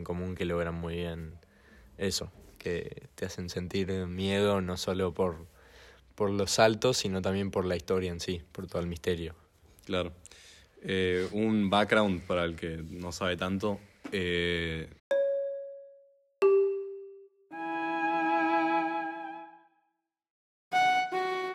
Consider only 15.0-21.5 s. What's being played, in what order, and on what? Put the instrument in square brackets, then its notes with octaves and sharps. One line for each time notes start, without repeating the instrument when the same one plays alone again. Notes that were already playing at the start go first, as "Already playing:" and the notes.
[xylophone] C#5
G4
[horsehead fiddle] E4 G#5
F#5
F#4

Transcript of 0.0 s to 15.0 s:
común que logran muy bien eso, que te hacen sentir miedo no solo por, por los saltos, sino también por la historia en sí, por todo el misterio. Claro. Eh, un background para el que no sabe tanto. eh,